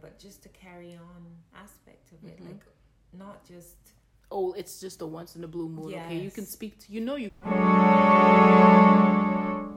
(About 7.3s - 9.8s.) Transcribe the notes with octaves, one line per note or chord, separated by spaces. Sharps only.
F#3 G#3 D4 A4 C#5